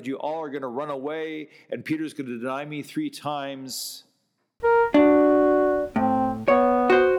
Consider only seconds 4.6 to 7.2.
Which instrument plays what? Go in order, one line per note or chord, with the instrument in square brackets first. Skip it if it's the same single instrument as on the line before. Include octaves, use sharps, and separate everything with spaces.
[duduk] A#4
[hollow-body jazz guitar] D4 [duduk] F#4
[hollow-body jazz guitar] A2 [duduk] C4
[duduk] B3 [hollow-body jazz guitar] C#5
[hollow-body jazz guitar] F#4 C5